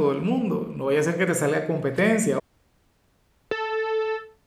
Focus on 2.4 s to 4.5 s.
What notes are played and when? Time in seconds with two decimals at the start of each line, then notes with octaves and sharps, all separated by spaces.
3.51 A4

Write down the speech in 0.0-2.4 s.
todo el mundo, no vaya a ser que te salga competencia